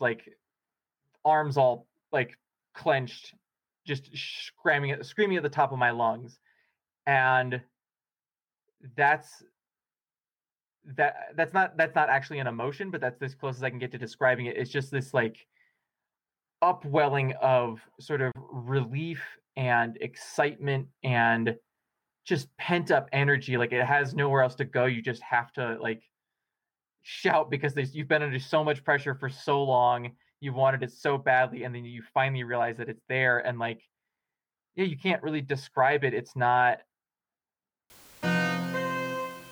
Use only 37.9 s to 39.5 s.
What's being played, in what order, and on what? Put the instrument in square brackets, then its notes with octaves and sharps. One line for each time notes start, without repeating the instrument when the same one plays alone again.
[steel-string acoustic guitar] C3 F3 F4 [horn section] B3 D#4
[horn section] C5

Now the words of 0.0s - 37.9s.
like arms all like clenched, just screaming at screaming at the top of my lungs, and that's that that's not that's not actually an emotion, but that's as close as I can get to describing it. It's just this like upwelling of sort of relief and excitement and just pent up energy. Like it has nowhere else to go. You just have to like shout because you've been under so much pressure for so long. You wanted it so badly, and then you finally realize that it's there. And like, yeah, you can't really describe it. It's not.